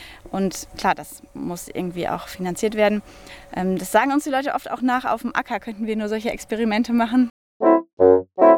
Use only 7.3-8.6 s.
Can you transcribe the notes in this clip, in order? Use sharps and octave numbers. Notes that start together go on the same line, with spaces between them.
F#3 A3 C4 E4
F#2
F#3 A3 C4 E4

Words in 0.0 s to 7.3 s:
Und klar, das muss irgendwie auch finanziert werden. Ähm, das sagen uns die Leute oft auch nach, auf dem Acker könnten wir nur solche Experimente machen,